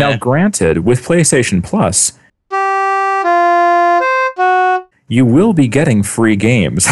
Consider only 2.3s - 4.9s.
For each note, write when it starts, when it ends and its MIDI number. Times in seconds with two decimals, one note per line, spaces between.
2.52 3.22 67
3.24 3.98 65
4.01 4.27 72
4.38 4.75 66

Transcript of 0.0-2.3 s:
Now, granted, with PlayStation Plus,